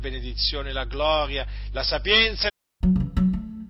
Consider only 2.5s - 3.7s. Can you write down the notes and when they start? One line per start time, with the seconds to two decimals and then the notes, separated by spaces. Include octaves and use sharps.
2.83 F#3
2.96 C#3
3.00 E3
3.17 F#3
3.33 A3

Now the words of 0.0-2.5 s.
benedizione, la gloria, la sapienza e